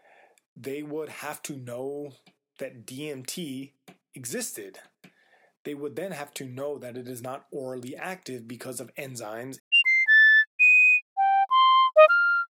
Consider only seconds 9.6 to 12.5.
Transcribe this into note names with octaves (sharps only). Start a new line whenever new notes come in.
F7
C7
A6
D#7
G5
C6
D#5
F6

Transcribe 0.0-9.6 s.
They would have to know that DMT existed. They would then have to know that it is not orally active because of enzymes